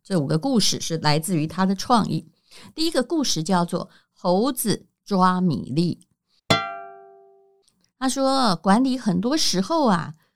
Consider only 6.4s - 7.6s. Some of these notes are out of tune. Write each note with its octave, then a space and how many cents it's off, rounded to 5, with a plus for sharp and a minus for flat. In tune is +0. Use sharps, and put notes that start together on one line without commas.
G4 +0 F5 -30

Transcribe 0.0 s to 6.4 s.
这五个故事是来自于他的创意。第一个故事叫做猴子抓米粒。